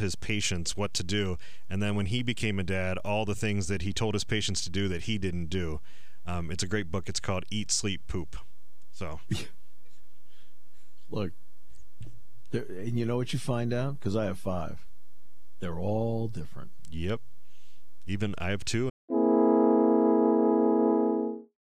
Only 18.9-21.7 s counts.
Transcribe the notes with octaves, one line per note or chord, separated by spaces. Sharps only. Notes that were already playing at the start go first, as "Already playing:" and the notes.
A#3 C4 E4 G#4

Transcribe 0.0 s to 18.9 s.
his patients what to do, and then when he became a dad, all the things that he told his patients to do that he didn't do. Um, it's a great book. It's called Eat, Sleep, Poop. So, look, and you know what you find out? Because I have five. They're all different. Yep. Even I have two,